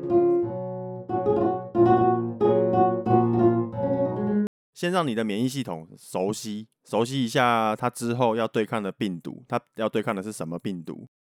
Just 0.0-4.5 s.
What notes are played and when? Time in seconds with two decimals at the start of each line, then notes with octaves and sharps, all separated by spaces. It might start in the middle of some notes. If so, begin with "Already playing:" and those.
Already playing: C#3 F3
0.10 F4
0.42 B2 F#3
1.09 B2 F#4
1.12 F#3
1.26 G#4
1.36 F4
1.41 F#4
1.75 A#2 F3 F4
1.86 F#4
1.97 F#4
2.40 A#2 F#3 G#4
2.73 F#4
3.06 A#2 F3 F#4
3.33 F#4
3.39 F4
3.72 B2 F#3
3.83 C#4
3.93 C#4
4.05 D#4
4.16 G#3
4.27 G#3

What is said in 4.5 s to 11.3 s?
先让你的免疫系统熟悉熟悉一下它之后要对抗的病毒，它要对抗的是什么病毒，